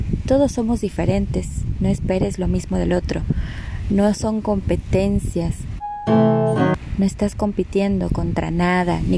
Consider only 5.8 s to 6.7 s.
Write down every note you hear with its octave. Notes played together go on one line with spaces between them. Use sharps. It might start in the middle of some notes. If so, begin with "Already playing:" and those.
Already playing: G#5
C3 E3 A3
D#3 F#3 C#4